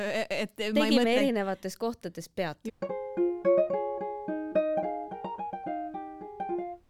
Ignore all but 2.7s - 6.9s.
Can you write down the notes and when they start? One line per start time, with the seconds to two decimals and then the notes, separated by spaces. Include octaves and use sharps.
2.82 C#5
2.89 G#4 C5
3.17 F4
3.45 F4 C#5
3.58 D#5
3.70 G#4 C#5
4.01 G#4
4.28 D#4
4.55 D#4 D#5
4.77 G5
4.83 G#4 F5
5.11 A#4 G5
5.24 A#5
5.38 A#4 G#5
5.53 G5
5.66 D#4 F5
5.94 G4
6.21 G#4
6.40 G5
6.49 F4
6.58 F5